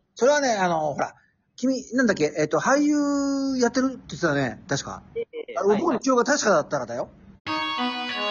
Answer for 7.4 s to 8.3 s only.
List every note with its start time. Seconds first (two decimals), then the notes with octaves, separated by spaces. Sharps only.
7.48 D#4 C#5
7.78 B3 B4
8.09 G#3 C#5